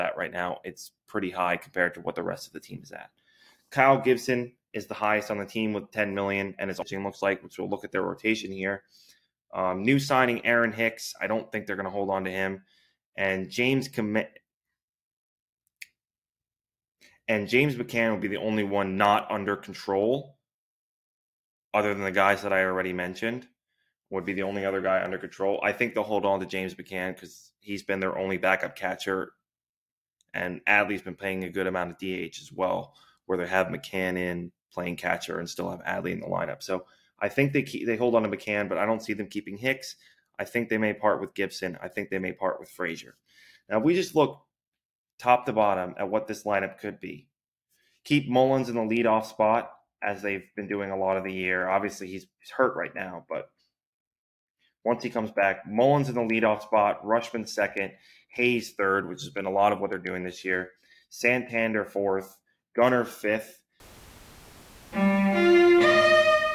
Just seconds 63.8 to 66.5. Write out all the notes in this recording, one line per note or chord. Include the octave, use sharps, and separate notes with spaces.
G3
F4
D#5